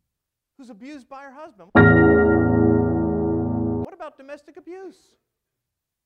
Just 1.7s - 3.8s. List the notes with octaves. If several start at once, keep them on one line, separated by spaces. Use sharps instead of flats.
A1 E2 F6 A#6